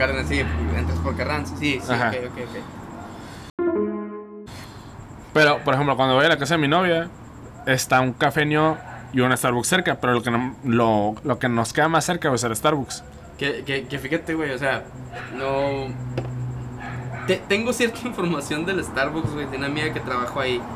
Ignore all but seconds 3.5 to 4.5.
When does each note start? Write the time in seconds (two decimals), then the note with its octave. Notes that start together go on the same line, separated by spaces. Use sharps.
3.59 F4
3.67 E4
3.75 G#3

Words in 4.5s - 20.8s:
Pero, por ejemplo, cuando voy a la casa de mi novia, está un cafeño y un Starbucks cerca. Pero lo que, no- lo, lo que nos queda más cerca es el Starbucks. Que, que, que fíjate, güey, o sea, no. Te- tengo cierta información del Starbucks, güey, de una amiga que trabajó ahí.